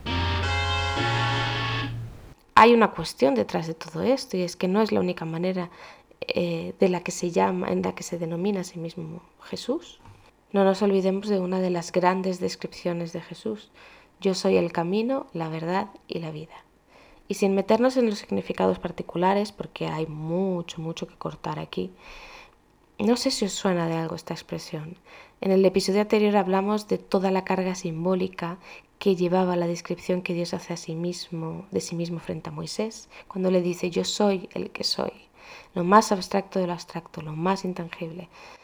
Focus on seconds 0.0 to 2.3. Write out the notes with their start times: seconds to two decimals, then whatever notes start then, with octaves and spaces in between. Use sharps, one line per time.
0.06 F2 G3 A#3
0.43 C#3 C5
0.96 A#2 C#4 A4